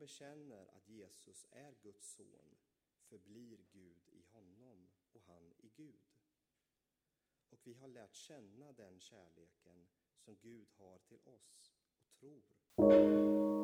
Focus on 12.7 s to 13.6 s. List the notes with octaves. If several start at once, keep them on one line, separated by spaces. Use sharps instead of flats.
G#3 D#4 A#4 C#5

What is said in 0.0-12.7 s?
bekänner att Jesus är Guds son förblir Gud i honom och han i Gud. Och vi har lärt känna den kärleken som Gud har till oss och tror